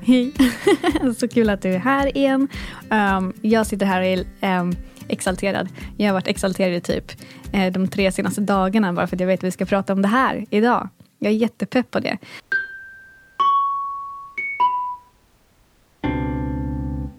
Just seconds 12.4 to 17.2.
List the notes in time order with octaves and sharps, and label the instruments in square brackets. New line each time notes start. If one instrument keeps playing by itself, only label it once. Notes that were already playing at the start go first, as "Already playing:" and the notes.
[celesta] G6
C#6
C#7
B5
[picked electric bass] C#2 B2 C4 D4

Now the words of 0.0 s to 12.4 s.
Hej! Så kul att du är här igen. Um, jag sitter här och är um, exalterad. Jag har varit exalterad i typ uh, de tre senaste dagarna bara för att jag vet att vi ska prata om det här idag. Jag är jättepepp på det.